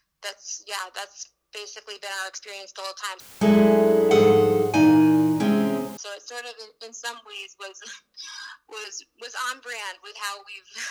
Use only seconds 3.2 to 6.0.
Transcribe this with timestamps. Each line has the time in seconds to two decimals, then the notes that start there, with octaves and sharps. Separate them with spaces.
3.41 F#2 G#3 D4 E4 A4
4.11 G#2 F3 G3 G#4 A4 F#5
4.74 A#2 E3 A#3 D#4 D5 G#5
5.40 C3 G#3 C4 C#4